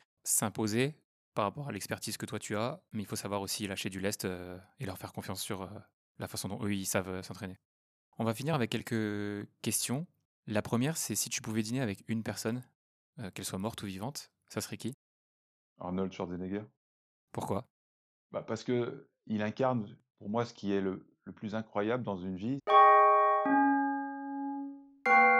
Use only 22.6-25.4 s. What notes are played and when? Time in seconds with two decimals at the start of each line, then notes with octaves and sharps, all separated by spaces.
22.67 G#4 D#5 G5 C#6
23.46 C#4
25.06 A#3 B4 G5 C#6 F6 C7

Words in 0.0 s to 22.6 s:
s'imposer par rapport à l'expertise que toi tu as, mais il faut savoir aussi lâcher du lest, et leur faire confiance sur, la façon dont eux ils savent, s'entraîner. On va finir avec quelques questions. La première, c'est si tu pouvais dîner avec une personne, qu'elle soit morte ou vivante, ça serait qui? Arnold Schwarzenegger. Pourquoi? Bah, parce qu'il incarne pour moi ce qui est le plus incroyable dans une vie,